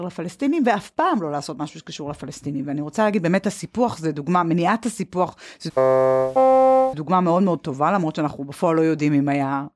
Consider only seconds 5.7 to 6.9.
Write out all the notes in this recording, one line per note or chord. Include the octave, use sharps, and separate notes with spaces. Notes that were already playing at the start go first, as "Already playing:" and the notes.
C3
C4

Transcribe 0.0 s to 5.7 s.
לפלסטינים, ואף פעם לא לעשות משהו שקשור לפלסטינים. ואני רוצה להגיד, באמת הסיפוח זה דוגמה, מניעת הסיפוח זה